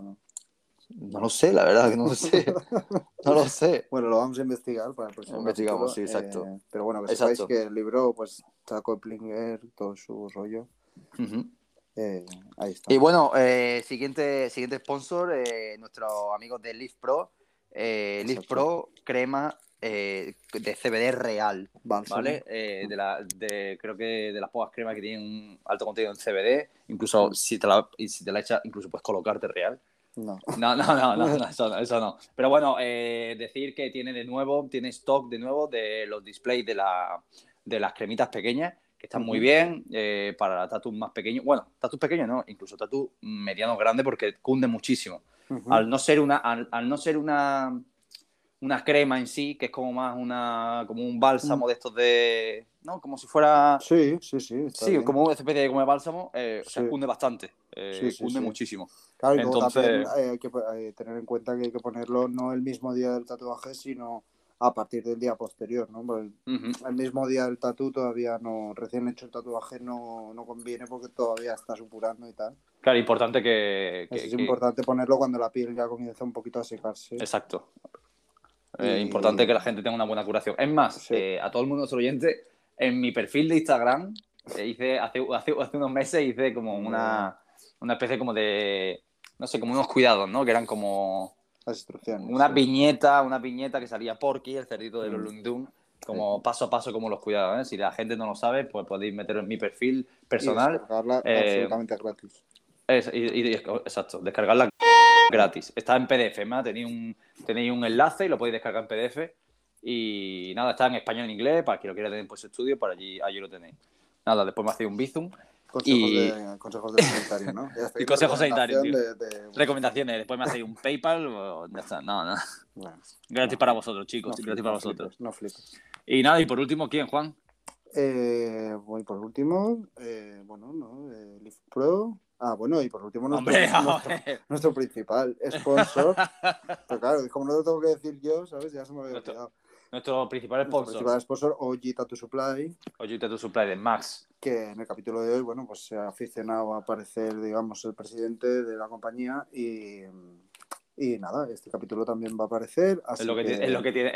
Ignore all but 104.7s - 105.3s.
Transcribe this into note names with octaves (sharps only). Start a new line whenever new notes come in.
A#4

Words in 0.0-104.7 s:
o no? No lo sé, la verdad, que no lo sé. No lo sé. Bueno, lo vamos a investigar para el próximo Investigamos, sí, exacto. eh, pero bueno, que Exacto. sepáis que el libro, pues, está Koplinger, todo su rollo. Eh, ahí está. Y bueno, eh, siguiente, siguiente sponsor, eh, nuestros amigos de Leaf Pro. Leaf. Pro, crema eh, de CBD real. ¿vale? Eh, de la, de, creo que de las pocas cremas que tienen un alto contenido en CBD, incluso Mm. si te la, si te la echas, incluso puedes colocarte real. No. No, no, no, no, no, eso no, eso no. Pero bueno, eh, decir que tiene de nuevo, tiene stock de nuevo de los displays de, la, de las cremitas pequeñas, que están muy bien para tatus más pequeños. Bueno, tatus pequeños no, incluso tatus medianos grandes porque cunde muchísimo. Al no ser una, al, al no ser una, una crema en sí, que es como más una, como un bálsamo de estos de, ¿no? Como si fuera, Sí, sí, sí. está sí, bien. como una especie de como de bálsamo, eh, o sea, Sí. cunde bastante, eh, Sí, sí, cunde sí. muchísimo. Claro, Entonces- también eh, hay que eh, tener en cuenta que hay que ponerlo no el mismo día del tatuaje, sino a partir del día posterior, ¿no? Porque Ujú. el mismo día del tatu todavía no, recién hecho el tatuaje no, no conviene porque todavía está supurando y tal. Claro, importante que, que- es que- importante ponerlo cuando la piel ya comienza un poquito a secarse. Exacto. Eh, Y- Importante que la gente tenga una buena curación. Es más, Sí. eh, a todo el mundo nuestro oyente, en mi perfil de Instagram, eh, hice hace, hace, hace unos meses hice como una, una especie como de, no sé, como unos cuidados, ¿no? Que eran como Las instrucciones. una sí. viñeta, una viñeta que salía Porky, el cerdito de los Mm. Tunes, como paso a paso como los cuidados. Si la gente no lo sabe, pues podéis meterlo en mi perfil Y personal. eh, absolutamente gratis. Es- y- y- exacto, descargarlas